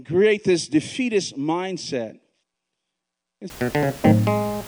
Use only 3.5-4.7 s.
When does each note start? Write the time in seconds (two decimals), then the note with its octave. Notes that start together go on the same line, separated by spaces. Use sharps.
3.61 B2
3.75 D3
3.83 C#3
4.04 A2 D#3 F#3 A3 C4 D#4
4.27 G#3